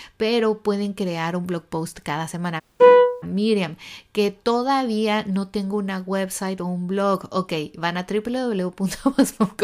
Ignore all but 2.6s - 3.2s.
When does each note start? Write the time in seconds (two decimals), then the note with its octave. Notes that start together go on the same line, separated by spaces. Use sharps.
2.80 B4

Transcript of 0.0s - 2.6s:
pero pueden crear un blog post cada semana.